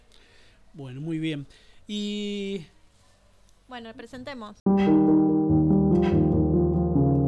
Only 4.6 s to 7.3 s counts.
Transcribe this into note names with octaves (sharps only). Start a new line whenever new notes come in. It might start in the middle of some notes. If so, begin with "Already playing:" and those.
G3
D#3
D#3
D#3
D#2
G3
F3
D#2
D#2
F3
F3
C#3